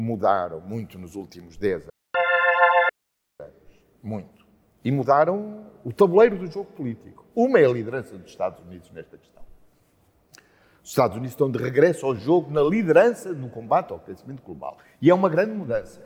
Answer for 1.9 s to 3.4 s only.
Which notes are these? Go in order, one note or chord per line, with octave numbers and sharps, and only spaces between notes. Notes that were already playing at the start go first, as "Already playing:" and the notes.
C5 F5 A5